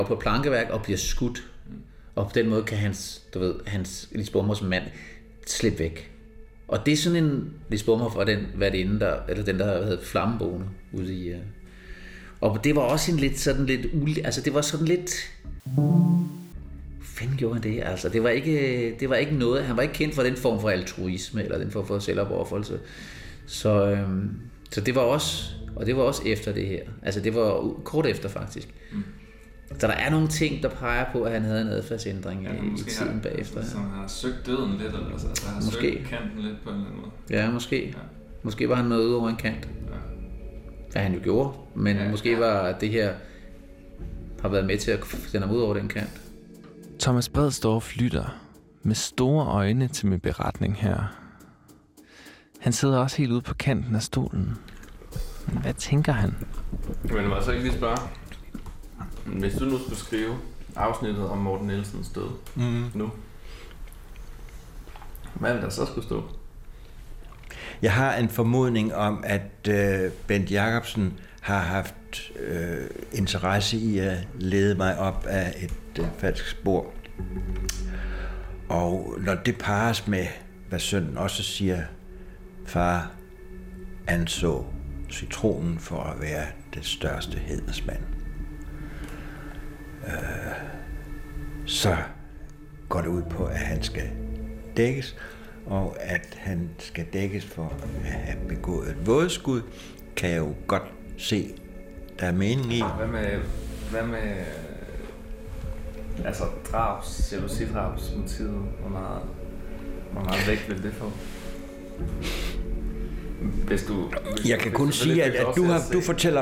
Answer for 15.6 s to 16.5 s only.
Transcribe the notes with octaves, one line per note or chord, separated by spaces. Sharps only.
C3
D3
F3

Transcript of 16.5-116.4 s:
fanden gjorde han det? Altså, det var, ikke, det var ikke noget, han var ikke kendt for den form for altruisme, eller den form for selvopoffrelse. Så, øhm, så det var også, og det var også efter det her. Altså det var kort efter faktisk. Mm. Så der er nogle ting, der peger på, at han havde en adfærdsændring Ja, i, tiden har, bagefter. Så han har søgt døden lidt, eller altså, altså har Måske. søgt kanten lidt på en eller anden måde. Ja, måske. Ja. Måske var han noget ud over en kant. Ja. Hvad han jo gjorde. Men Ja. måske var det her har været med til at sende ham ud over den kant. Thomas Bredstorff lytter med store øjne til min beretning her. Han sidder også helt ude på kanten af stolen. Men Hvad tænker han? Men må jeg så ikke lige spørge? Hvis du nu skulle skrive afsnittet om Morten Nielsens død Mm. nu, hvad vil der så skulle stå? Jeg har en formodning om, at øh, Bent Jacobsen har haft øh, interesse i at lede mig op af et øh, falsk spor. Og når det pares med, hvad sønnen også siger, far anså citronen for at være det største hedersmand. Øh, så går det ud på, at han skal dækkes, og at han skal dækkes for at have begået et vådskud, kan jeg jo godt se, der er mening i. Ah, hvad med, hvad med altså drabs, jalousidrabsmotivet? Hvor meget, hvor meget vægt vil det få? Hvis du, hvis Jeg kan hvis kun du sige, at, at du, har, du fortæller